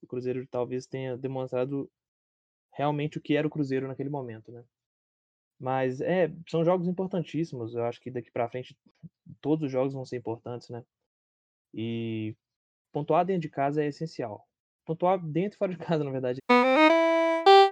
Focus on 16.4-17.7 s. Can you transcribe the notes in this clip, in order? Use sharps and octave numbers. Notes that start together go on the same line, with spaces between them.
B3
C4
D#4
E4
G4